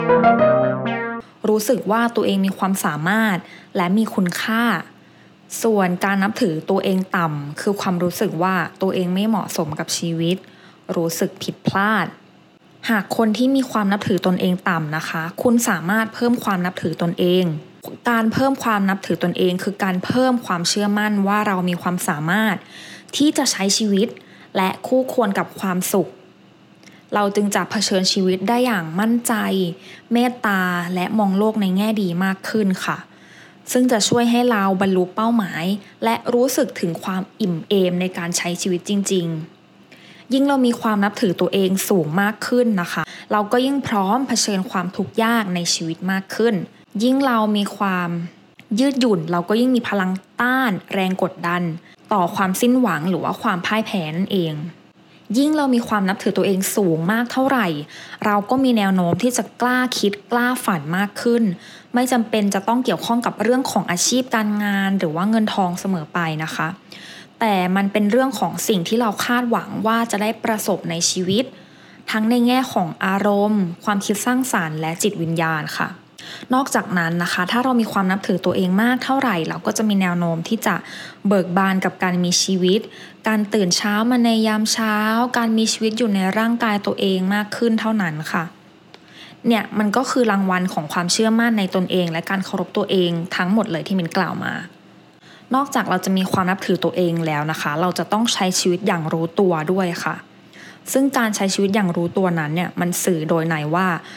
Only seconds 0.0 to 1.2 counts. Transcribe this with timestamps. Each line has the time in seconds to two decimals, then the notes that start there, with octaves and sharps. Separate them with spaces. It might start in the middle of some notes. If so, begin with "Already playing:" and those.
Already playing: E3 A#3
0.09 B4
0.16 G3
0.24 F5
0.39 C3 D#5
0.62 C3
0.85 A#3